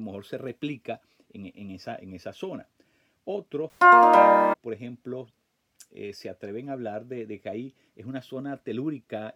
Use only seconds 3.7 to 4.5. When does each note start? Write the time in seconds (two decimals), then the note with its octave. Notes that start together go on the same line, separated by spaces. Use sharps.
3.81 F4
3.92 A#3
4.03 D#4
4.13 G3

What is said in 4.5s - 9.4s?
por ejemplo, eh, se atreven a hablar de, que ahí es una zona telúrica